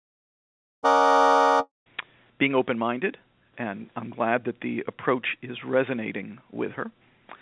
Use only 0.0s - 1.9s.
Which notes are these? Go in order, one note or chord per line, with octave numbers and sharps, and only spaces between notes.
C#4 A#4 D#5 F#5 D6